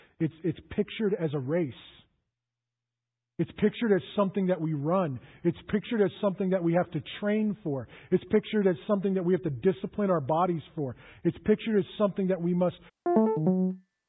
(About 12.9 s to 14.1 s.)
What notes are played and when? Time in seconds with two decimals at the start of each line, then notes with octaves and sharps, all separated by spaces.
13.06 F4
13.16 A3
13.26 A4
13.36 D#3
13.47 F#3